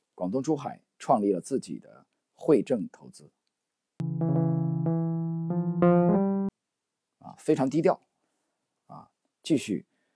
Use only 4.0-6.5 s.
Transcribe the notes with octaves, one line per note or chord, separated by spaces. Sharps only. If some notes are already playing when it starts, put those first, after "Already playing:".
Already playing: C#3 E3
E3
C#3
E3
E3
F3
F3
G#3
G3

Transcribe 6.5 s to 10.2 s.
啊，非常低调，啊，继续。